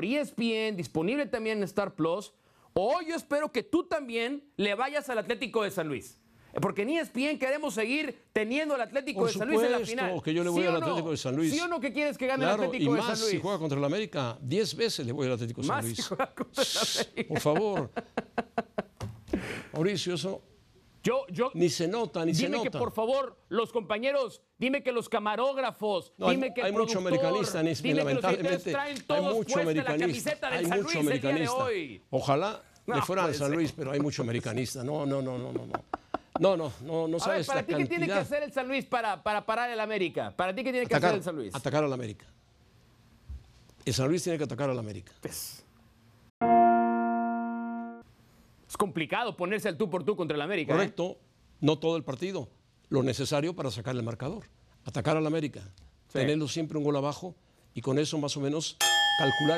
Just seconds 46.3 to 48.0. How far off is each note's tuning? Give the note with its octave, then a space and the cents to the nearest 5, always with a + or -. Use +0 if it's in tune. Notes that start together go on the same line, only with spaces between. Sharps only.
A#3 +0 F4 +0